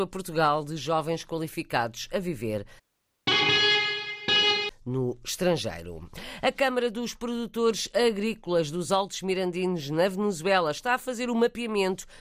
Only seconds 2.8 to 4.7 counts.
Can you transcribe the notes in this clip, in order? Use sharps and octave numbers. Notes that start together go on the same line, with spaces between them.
F#4
G#4
G#4
G#4